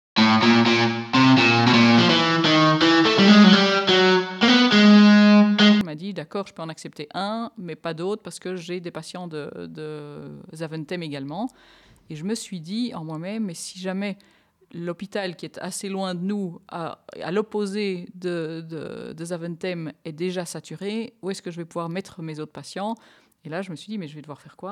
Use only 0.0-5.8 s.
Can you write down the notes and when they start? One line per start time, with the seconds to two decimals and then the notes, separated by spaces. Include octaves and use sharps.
0.18 A2
0.42 A#2
0.66 A#2
1.14 C3
1.38 A#2
1.67 B2
1.73 A#2
1.98 F3
2.09 E3
2.45 D#3
2.81 E3
3.05 A3
3.19 G3
3.28 G#3
3.44 F#3
3.53 G3
3.89 F#3
4.42 A#3
4.48 B3
4.72 G#3
5.60 G#3